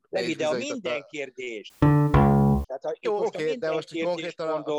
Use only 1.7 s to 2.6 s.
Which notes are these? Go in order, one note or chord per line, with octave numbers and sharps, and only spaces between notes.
D3
C#2